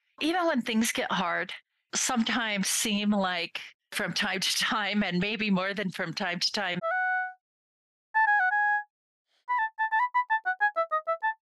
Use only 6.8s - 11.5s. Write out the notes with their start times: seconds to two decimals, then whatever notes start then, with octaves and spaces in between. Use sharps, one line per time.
6.83 E5
6.92 F#5
8.15 A5
8.27 G#5
8.40 F#5
8.51 G#5
9.49 B5
9.59 A5
9.79 A5
9.92 A5
10.00 B5
10.15 B5
10.31 A5
10.46 F#5
10.62 G#5
10.77 E5
10.92 D#5
11.08 E5
11.23 A5